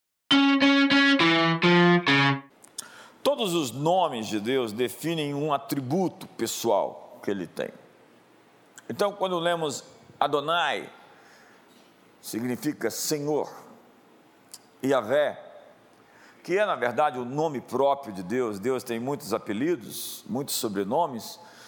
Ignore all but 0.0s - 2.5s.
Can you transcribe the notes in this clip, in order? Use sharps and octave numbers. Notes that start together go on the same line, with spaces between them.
C#4
C#4
C#4
E3
F3
C#3